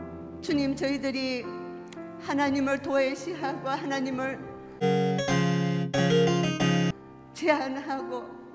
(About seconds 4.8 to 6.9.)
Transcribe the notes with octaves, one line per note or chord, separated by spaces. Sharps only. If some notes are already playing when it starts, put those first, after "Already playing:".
Already playing: C#3 F#3 A#4
C#5
C#3 F3 C5
C#3 F3 C#5
A#4
F4
D#4
C#3 F3 D#4